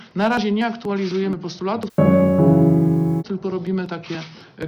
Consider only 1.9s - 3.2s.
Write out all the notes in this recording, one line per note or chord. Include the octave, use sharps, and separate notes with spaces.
F#2 C#5
C#3 E3